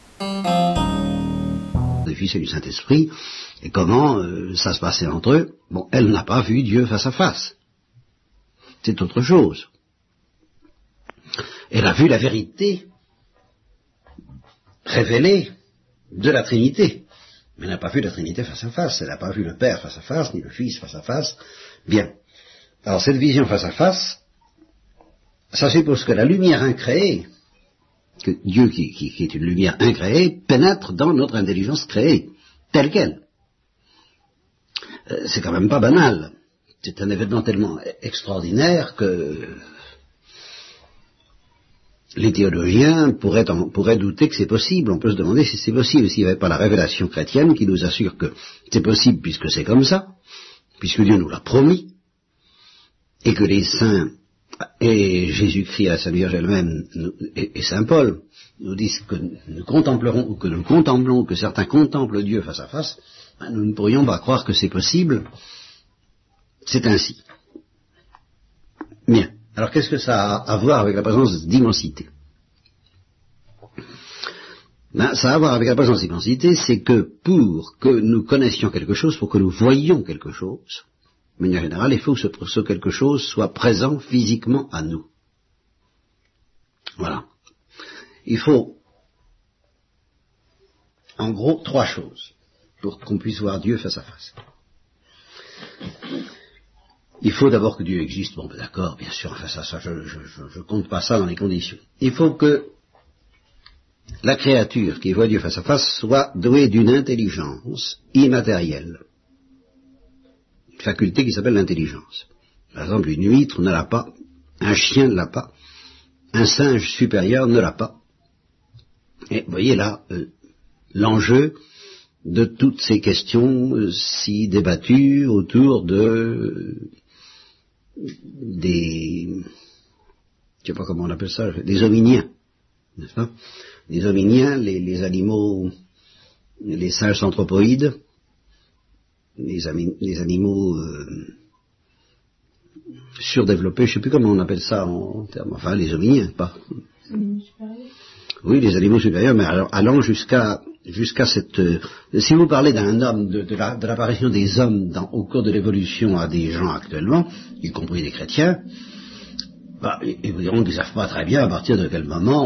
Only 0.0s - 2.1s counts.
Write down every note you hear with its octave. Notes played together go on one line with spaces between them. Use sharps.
G3
F3 C4
D#1 G3 C#4 D#4
E2 G2 B2